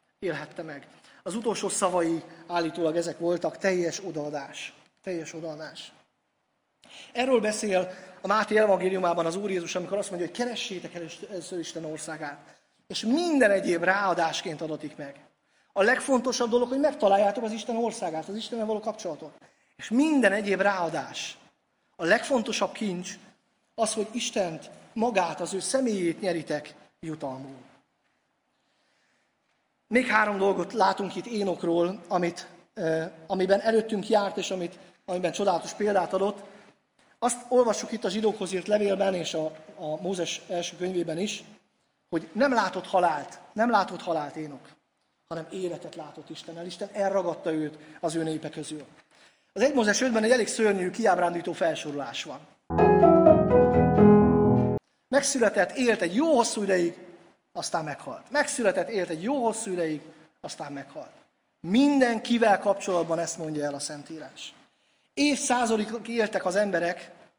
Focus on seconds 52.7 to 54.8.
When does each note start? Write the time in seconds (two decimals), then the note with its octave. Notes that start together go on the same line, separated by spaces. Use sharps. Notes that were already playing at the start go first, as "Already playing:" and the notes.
Already playing: E2
52.78 F#3 G#4 G#5
53.02 F#3 E4 E5
53.26 E1 D#4 D#5
53.50 E2 B3 B4
53.73 E1 B3 B4
53.97 E1 G#3 G#4
54.21 E2
54.44 B2